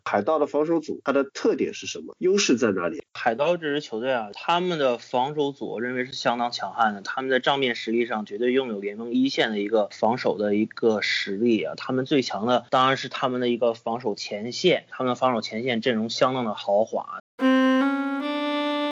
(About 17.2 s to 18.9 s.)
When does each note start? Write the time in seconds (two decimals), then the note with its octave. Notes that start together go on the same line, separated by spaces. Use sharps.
17.40 C4
17.81 C#4
18.23 D4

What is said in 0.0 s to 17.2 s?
海盗的防守组它的特点是什么？优势在哪里？海盗这支球队啊，他们的防守组我认为是相当强悍的，他们在账面实力上绝对拥有联盟一线的一个防守的一个实力啊。他们最强的当然是他们的一个防守前线，他们的防守前线阵容相当的豪华。